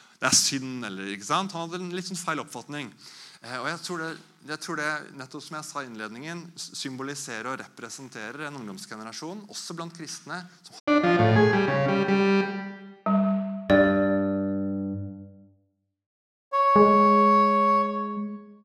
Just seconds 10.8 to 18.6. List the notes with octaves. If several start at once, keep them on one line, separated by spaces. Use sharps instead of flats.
D4
F3
A2
G#4
G3
C#3
G3
G3
G3
G2 D5
C#5
G#3